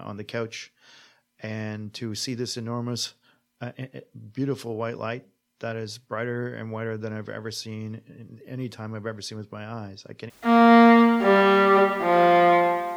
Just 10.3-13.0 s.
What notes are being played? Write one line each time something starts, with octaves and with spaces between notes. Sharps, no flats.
A#3
G3
F3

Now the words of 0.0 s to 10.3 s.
on the couch, and to see this enormous, uh, beautiful white light that is brighter and whiter than I've ever seen in any time I've ever seen with my eyes. I can't